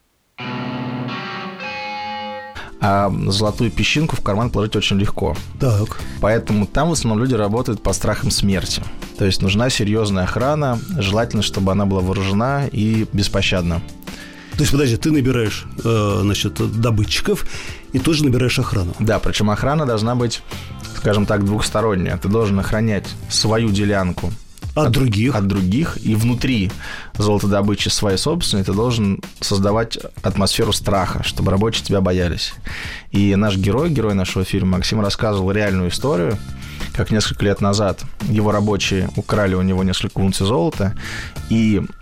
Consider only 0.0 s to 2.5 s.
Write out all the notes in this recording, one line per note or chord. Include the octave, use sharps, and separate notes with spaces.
C#2 B2
F#3 G3
C5 G#5